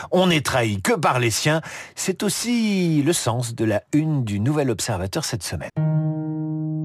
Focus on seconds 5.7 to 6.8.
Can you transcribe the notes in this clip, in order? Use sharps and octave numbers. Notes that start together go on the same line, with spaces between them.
D#3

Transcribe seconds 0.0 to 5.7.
On n'est trahi que par les siens. C'est aussi le sens de la une du Nouvel Observateur cette semaine.